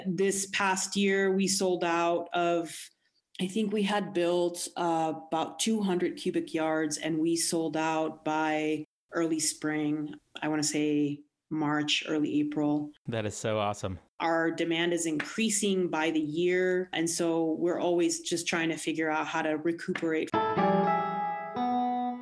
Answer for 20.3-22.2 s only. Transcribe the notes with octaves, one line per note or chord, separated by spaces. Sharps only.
E4 A4
F3 G3 F4 G4 G#4 D5
G#4 E5
B3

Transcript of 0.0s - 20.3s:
this past year, we sold out of. I think we had built uh, about 200 cubic yards, and we sold out by early spring. I want to say March, early April. That is so awesome. Our demand is increasing by the year, and so we're always just trying to figure out how to recuperate